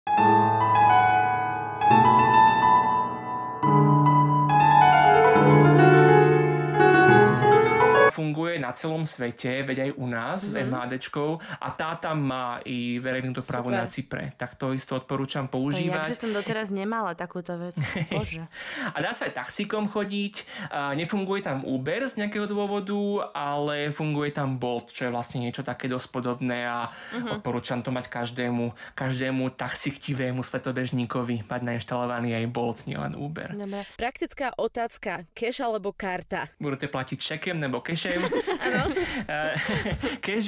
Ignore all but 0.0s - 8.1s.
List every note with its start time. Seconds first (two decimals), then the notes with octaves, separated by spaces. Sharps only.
0.07 G#5
0.17 A2 G#3 A5
0.60 B5
0.75 G#5
0.89 F#5
1.81 G#5
1.90 B2 A3 A5
2.05 B5
2.19 A5
2.33 A5
2.47 A5
2.62 B5
3.63 D3 G#3 B5
4.06 B5
4.49 G#5
4.60 A5
4.71 G#5
4.81 F#5
4.92 F5
5.04 G#4
5.14 A4
5.24 B4
5.35 D3 F3 G#3 A4
5.50 G#4
5.64 F4
5.78 F#4
5.94 A4
6.08 G#4
6.74 G#4
6.80 F#4
6.94 F#4
7.08 B2 G#3 G#4
7.42 G#4
7.51 A4
7.66 A4
7.80 B4
7.94 C#5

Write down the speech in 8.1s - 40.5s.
funguje na celom svete, veď aj u nás mm-hmm. s. MHDčkou a tá tam má i verejnú dopravu Super. na Cypre. Tak to isto odporúčam používať. Ja, že som doteraz nemala takúto vec. Bože. a dá sa aj taxíkom chodiť. A nefunguje tam Uber z nejakého dôvodu, ale funguje tam Bolt, čo je vlastne niečo také dosť podobné a uh-huh. odporúčam to mať každému, každému taxichtivému svetobežníkovi mať nainštalovaný aj Bolt, nielen Uber. Dobre. Praktická otázka, cash alebo karta? Budete platiť šekem nebo kešem? Cash